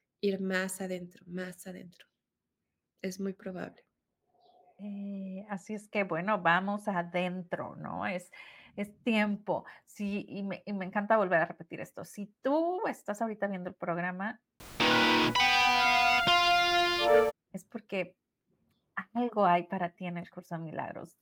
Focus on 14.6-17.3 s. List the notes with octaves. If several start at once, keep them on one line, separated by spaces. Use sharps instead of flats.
A#2 D#3 B4
F#5 G5 B5
F5
F4
A#3 A4 D5